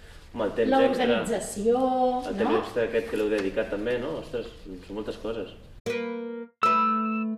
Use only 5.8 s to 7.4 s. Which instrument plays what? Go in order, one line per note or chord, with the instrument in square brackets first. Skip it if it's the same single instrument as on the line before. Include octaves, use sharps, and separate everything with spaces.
[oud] A#3 B4
[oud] A3 B4 [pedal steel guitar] E6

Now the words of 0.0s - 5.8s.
amb el temps extra, L'organització, el temps no? extra aquest que l'heu dedicat també, no? Ostres, són moltes coses.